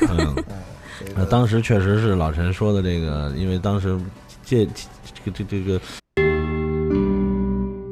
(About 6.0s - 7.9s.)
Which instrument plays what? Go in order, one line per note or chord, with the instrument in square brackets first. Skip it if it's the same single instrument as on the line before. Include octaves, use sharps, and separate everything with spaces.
[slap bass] D#2 [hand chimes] G4
[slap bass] B1 G3 D4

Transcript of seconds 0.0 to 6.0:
嗯，那当时确实是老陈说的这个，因为当时介这个这这个